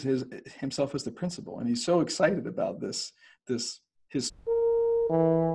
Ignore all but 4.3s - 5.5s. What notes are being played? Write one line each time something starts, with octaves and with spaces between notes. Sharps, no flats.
A#4
E3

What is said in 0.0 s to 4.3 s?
his himself as the principal, and he's so excited about this this his